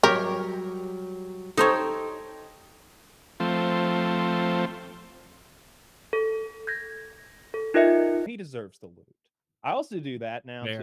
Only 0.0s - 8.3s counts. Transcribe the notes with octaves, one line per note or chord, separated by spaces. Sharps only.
F#3 G3 G4 A#4 C#5
D#4 G4 A4 C5 C#5
F3 A3 C4
A4
G6 G#6 A#6
A4
D#4 F4 A#4 D#5 E5 C#7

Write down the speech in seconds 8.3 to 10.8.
He deserves the loot. I also do that now Fair.